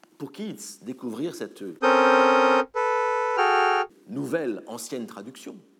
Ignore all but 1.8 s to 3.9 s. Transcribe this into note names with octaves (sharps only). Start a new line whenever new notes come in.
C4 C#4 A4 A#4 D#6 G6
A4 B4
F#4 G#4 A4 G5 F6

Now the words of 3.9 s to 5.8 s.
nouvelle ancienne traduction,